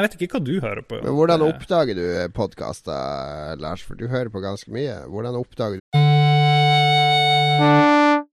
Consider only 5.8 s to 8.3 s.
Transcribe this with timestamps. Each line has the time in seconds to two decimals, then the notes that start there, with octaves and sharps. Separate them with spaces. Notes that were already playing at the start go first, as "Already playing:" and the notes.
5.94 D3 F#5
7.61 D4